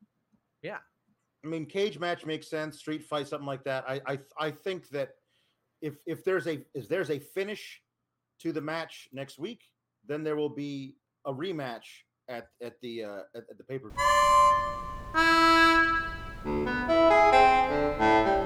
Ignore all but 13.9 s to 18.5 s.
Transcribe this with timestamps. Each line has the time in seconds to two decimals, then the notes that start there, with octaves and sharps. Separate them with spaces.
13.98 D5 C6
15.16 E4
16.44 D2
16.66 B3
16.88 E4
17.10 G#4
17.32 C4
17.69 D3
17.99 A2
18.26 G3